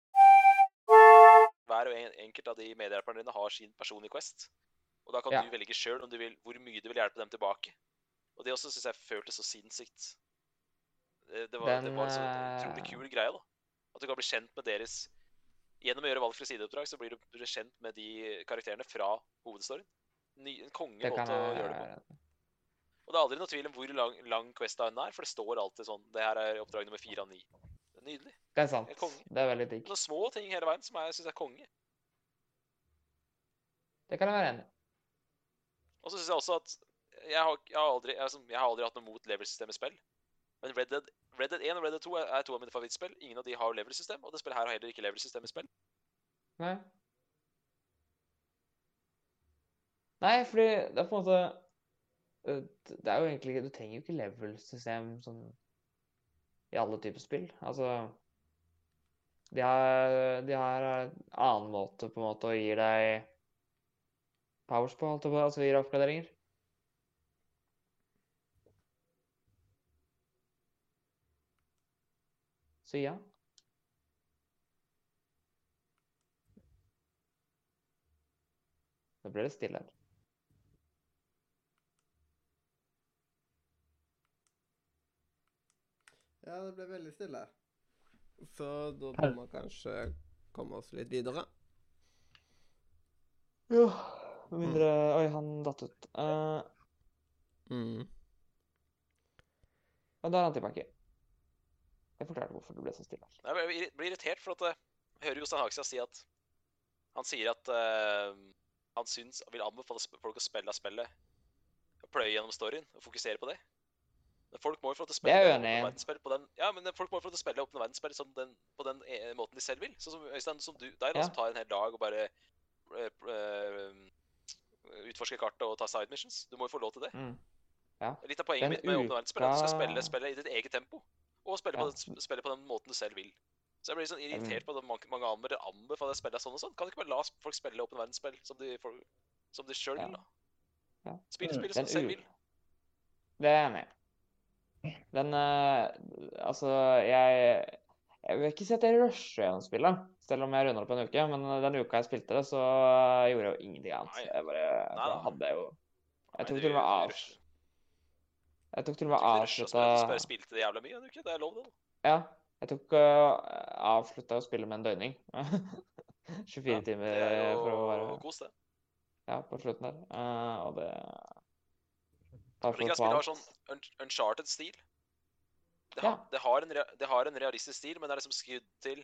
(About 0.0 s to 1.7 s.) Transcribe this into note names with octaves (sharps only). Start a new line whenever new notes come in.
G5
A4 F5 A5 C#6